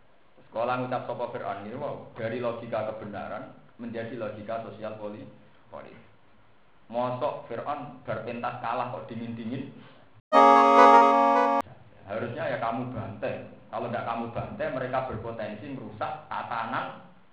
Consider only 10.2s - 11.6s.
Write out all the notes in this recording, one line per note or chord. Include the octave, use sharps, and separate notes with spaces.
A#3 C#4 G#4 D#5
C#5
B4
A#4
G#4
B4